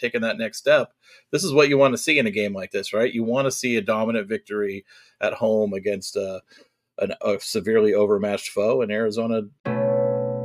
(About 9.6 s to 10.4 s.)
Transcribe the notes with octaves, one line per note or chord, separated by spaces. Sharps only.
B2 A3 C#4